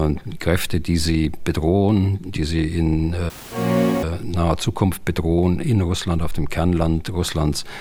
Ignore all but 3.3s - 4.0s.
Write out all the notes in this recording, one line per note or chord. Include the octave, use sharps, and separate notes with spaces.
A#2 F3 A#3 C#4 F#4